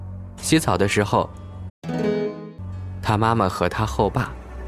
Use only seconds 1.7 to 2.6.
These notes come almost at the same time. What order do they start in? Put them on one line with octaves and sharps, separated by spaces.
E3 B3 D#4 A3 G#3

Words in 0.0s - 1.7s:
洗澡的时候，